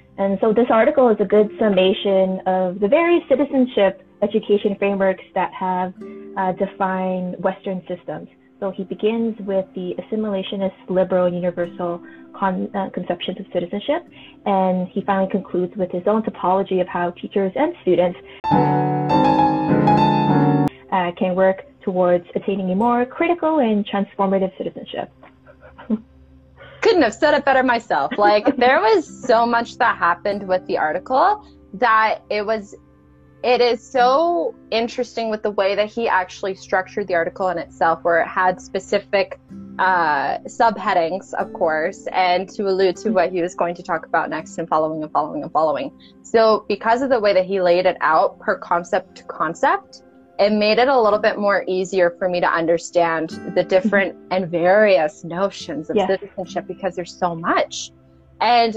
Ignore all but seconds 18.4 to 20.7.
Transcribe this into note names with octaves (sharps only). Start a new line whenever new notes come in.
A5
D3 F#3 B3 G#5
D#3 G3 C4 A5
G#5
G#5
D3 F3 G#3 B3
G#5
A5
D3 F#3 A#3 C#4